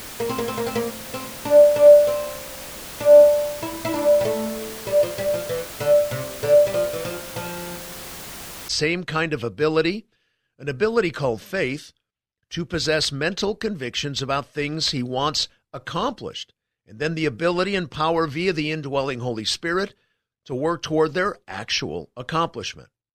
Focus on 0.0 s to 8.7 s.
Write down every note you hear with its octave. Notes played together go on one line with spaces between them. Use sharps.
A#3
C4
A#3
C4
A#3
C4
A#3
C4
D4
D4
C4
D4
E4
E4
D4
G3
A3
G3
F3
G3
F3
E3
D3
C3
D3
G3
F3
E3
F3
F3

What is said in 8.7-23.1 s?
same kind of ability, an ability called faith, to possess mental convictions about things he wants accomplished, and then the ability and power via the indwelling Holy Spirit to work toward their actual accomplishment.